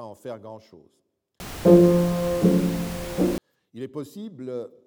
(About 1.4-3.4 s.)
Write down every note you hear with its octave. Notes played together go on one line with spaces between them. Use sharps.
F3 F#3 A3 D4 F4
A2 F3 F#3 A3 C#4
F#3 B3 D4 F4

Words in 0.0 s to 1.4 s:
en faire grand-chose.